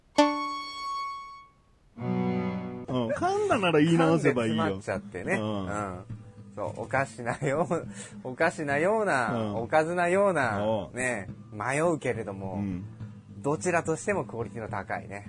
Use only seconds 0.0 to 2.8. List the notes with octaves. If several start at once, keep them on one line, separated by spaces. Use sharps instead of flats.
D4 C#6
G2 B2 F#3